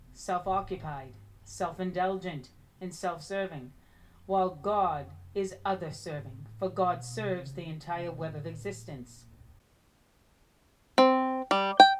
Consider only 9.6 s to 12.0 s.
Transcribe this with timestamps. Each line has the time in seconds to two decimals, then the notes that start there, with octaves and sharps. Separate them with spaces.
10.98 C4
11.51 G3
11.80 G5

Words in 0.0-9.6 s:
self occupied, self indulgent, and self serving, while God is other serving, for God serves the entire web of existence.